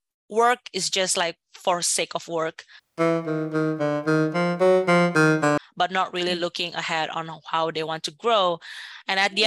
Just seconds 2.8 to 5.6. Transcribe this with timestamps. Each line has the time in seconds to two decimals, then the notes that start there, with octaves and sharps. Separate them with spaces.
2.99 E3
3.27 D#3
3.53 D#3
3.80 D3
4.07 D#3
4.34 F3
4.60 F#3
4.88 F3
5.15 D#3
5.42 D3